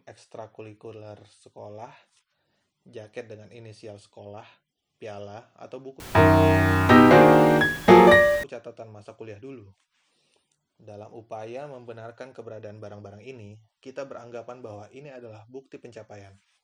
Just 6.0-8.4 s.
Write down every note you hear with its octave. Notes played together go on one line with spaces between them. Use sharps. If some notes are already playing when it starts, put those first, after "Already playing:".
F#2 D#3
B2 D#4 G4 E6 A#6
D#3 A#3 D4 F#4 G#4 C5
G#6
F3 F#3 A#3 G#4 A4
D5 A#6